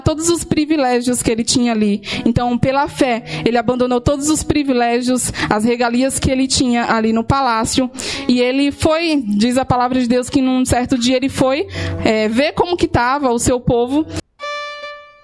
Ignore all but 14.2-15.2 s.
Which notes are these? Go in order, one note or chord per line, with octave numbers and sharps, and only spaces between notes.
D5